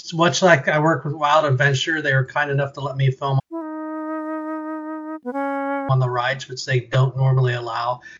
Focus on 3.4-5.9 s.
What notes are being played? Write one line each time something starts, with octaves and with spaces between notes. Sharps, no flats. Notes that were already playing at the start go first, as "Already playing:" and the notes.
E4
D#4
B3
C#4